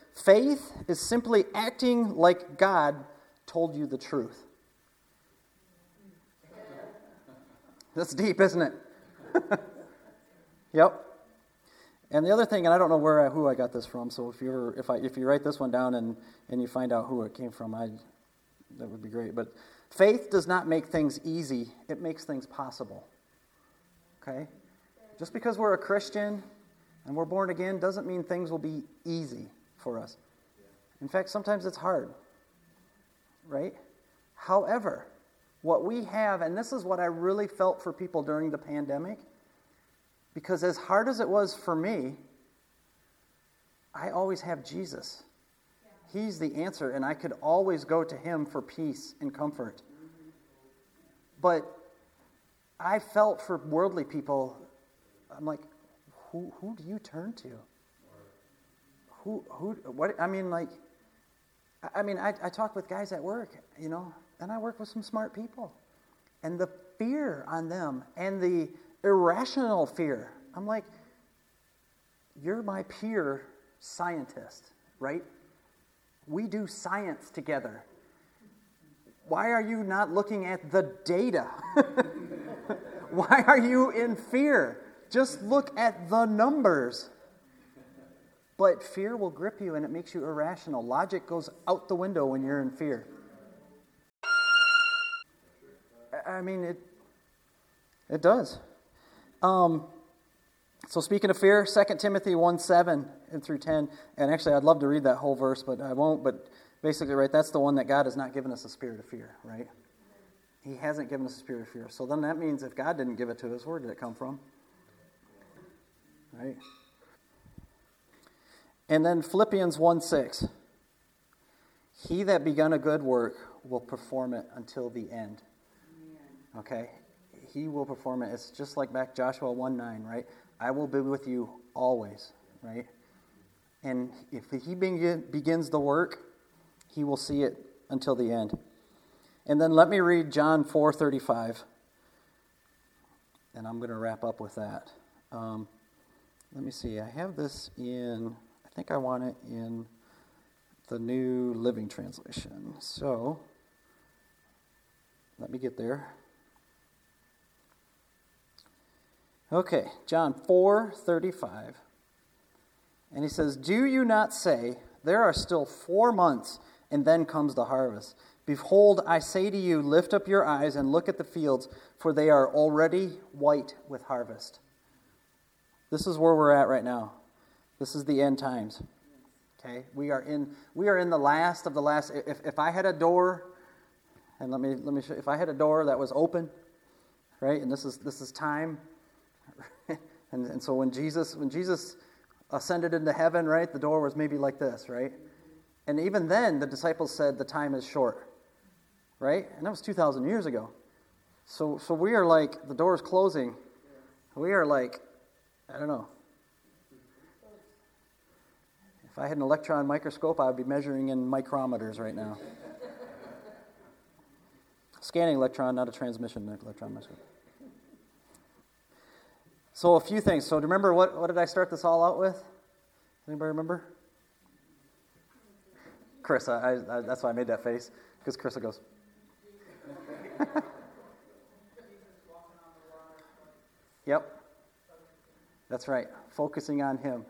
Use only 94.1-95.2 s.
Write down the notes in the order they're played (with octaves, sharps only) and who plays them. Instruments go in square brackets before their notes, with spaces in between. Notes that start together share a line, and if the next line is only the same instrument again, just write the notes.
[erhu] F6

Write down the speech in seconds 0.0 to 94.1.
Faith is simply acting like God told you the truth. That's deep, isn't it? yep. And the other thing, and I don't know where I, who I got this from, so if you if I if you write this one down and and you find out who it came from, I that would be great. But faith does not make things easy; it makes things possible. Okay, just because we're a Christian and we're born again doesn't mean things will be easy for us. In fact, sometimes it's hard. Right? However, what we have, and this is what I really felt for people during the pandemic because as hard as it was for me, I always have Jesus. He's the answer, and I could always go to Him for peace and comfort. But I felt for worldly people, I'm like, who, who do you turn to? Who, who, what, I mean, like, I mean, I, I talk with guys at work, you know, and I work with some smart people. And the fear on them and the irrational fear. I'm like, you're my peer scientist, right? We do science together. Why are you not looking at the data? Why are you in fear? Just look at the numbers. But fear will grip you and it makes you irrational. Logic goes out the window when you're in fear.